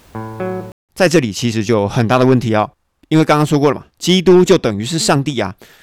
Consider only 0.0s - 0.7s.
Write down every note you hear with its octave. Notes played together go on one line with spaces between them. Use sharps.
A2
F#3